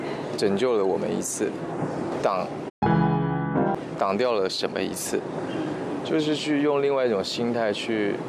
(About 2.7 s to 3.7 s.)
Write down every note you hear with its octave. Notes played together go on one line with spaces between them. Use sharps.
C#2 C#3 E3 G#5
D#3 G3 C4 F4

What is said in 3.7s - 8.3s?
挡掉了什么一次，就是去用另外一种心态去